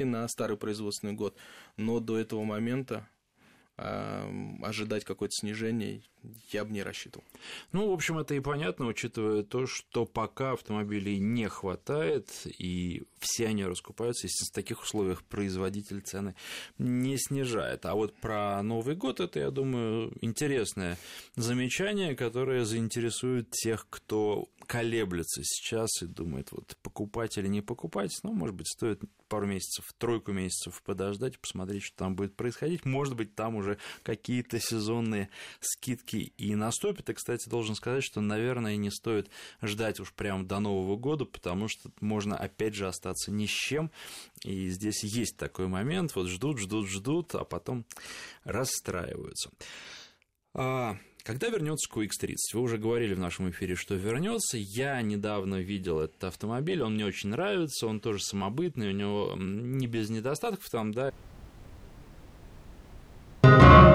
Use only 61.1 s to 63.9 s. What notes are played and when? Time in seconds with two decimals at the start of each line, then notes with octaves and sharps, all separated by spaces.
63.44 C3 G#3
63.60 D2 G2 F3 F#3 D#5